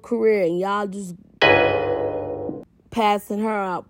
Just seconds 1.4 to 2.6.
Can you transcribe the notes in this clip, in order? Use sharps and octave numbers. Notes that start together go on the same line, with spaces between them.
G1 C#2 G#2 B4 D#5 G#5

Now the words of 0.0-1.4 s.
career, and y'all just